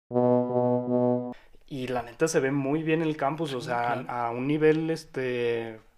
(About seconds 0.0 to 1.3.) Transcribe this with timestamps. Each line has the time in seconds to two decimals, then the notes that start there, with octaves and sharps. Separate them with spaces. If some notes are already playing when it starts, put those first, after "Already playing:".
0.12 B2
0.50 B2
0.88 B2